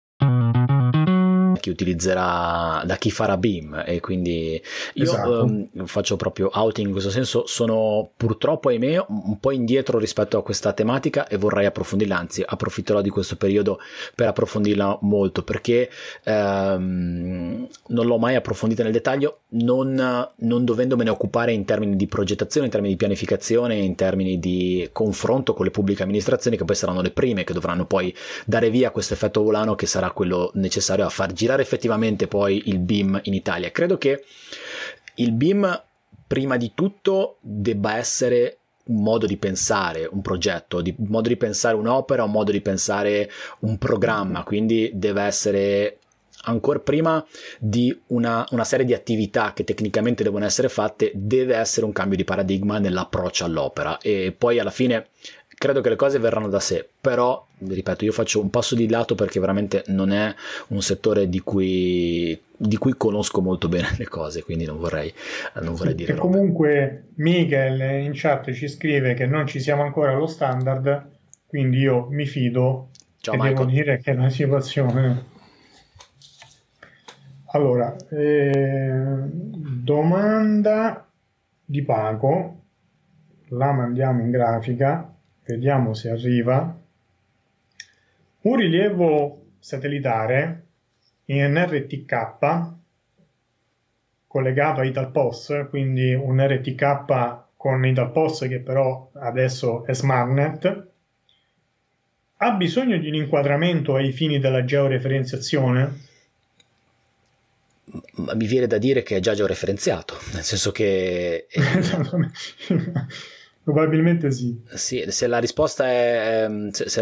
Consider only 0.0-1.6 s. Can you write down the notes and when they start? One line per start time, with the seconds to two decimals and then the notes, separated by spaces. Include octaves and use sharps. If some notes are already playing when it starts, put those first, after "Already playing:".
0.22 C#3
0.28 B2
0.41 A#2
0.55 B2
0.69 C#3
0.80 B2
0.94 D#3
1.07 F#3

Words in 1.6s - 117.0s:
chi utilizzerà, da chi farà BIM e quindi io esatto. um, faccio proprio outing in questo senso, sono purtroppo ahimè un po' indietro rispetto a questa tematica e vorrei approfondirla, anzi approfitterò di questo periodo per approfondirla molto perché um, non l'ho mai approfondita nel dettaglio, non, non dovendomene occupare in termini di progettazione, in termini di pianificazione, in termini di confronto con le pubbliche amministrazioni che poi saranno le prime che dovranno poi dare via questo effetto volano che sarà quello necessario a far girare effettivamente poi il BIM in Italia. Credo che il BIM prima di tutto debba essere un modo di pensare un progetto, un modo di pensare un'opera, un modo di pensare un programma, quindi deve essere ancora prima di una, una, serie di attività che tecnicamente devono essere fatte, deve essere un cambio di paradigma nell'approccio all'opera e poi alla fine credo che le cose verranno da sé, però ripeto, io faccio un passo di lato perché veramente non è un settore di cui, di cui conosco molto bene le cose, quindi non vorrei, non vorrei dire. E comunque Miguel in chat ci scrive che non ci siamo ancora allo standard, quindi io mi fido Ciao, e Michael. devo dire che la situazione allora, eh, domanda di Paco, la mandiamo in grafica, vediamo se arriva. Un rilievo satellitare in RTK collegato a Italpos, quindi un RTK con Italpos che però adesso è SmartNet, ha bisogno di un inquadramento ai fini della georeferenziazione? Ma mi viene da dire che è già georeferenziato, nel senso che... Probabilmente sì. Sì, se la risposta è ehm, se